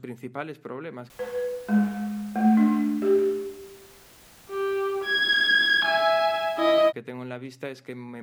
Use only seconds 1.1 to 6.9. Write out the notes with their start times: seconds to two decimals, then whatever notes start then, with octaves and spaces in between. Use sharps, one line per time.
1.19 B4
1.69 G#3
2.36 A3
2.57 D4
3.02 G4
4.50 G4
5.04 G#6
5.84 E5 G#5
6.57 E4 D#5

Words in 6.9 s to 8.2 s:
que tengo en la vista es que me